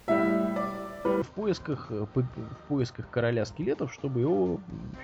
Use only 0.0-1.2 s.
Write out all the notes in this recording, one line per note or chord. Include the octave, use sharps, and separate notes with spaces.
A2 G3 E5
D5
A2 G3 B4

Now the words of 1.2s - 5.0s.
в поисках, э, в поисках короля скелетов, чтобы его